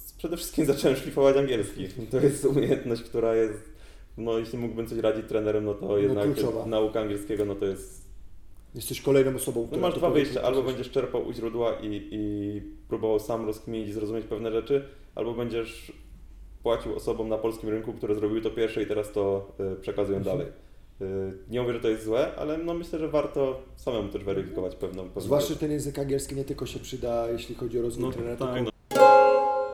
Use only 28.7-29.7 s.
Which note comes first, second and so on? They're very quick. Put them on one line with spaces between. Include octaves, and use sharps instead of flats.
G#4 C#4 C5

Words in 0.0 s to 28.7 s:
przede wszystkim zacząłem szlifować angielski. To jest umiejętność, która jest, no jeśli mógłbym coś radzić trenerem, no to jednak kluczowa. nauka angielskiego, no to jest Jesteś kolejną osobą, no masz dwa wyjścia, albo będziesz czerpał u źródła i, i próbował sam rozkminić i zrozumieć pewne rzeczy, albo będziesz płacił osobom na polskim rynku, które zrobiły to pierwsze i teraz to y, przekazują Mhm. dalej. Y, nie mówię, że to jest złe, ale no myślę, że warto samemu też weryfikować pewną, pewną Zwłaszcza rzecz. ten język angielski nie tylko się przyda, jeśli chodzi o rozwój no, trenera, tak, tylko